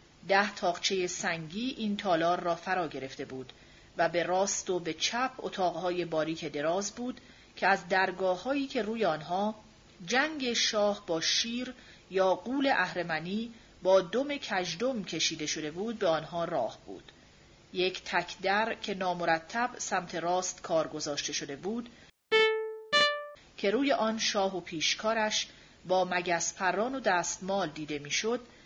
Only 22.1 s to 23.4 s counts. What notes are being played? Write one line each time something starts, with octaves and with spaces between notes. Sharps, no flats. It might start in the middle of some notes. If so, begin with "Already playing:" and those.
A4
D5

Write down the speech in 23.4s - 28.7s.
که روی آن شاه و پیشکارش با مگس پران و دستمال دیده می‌شد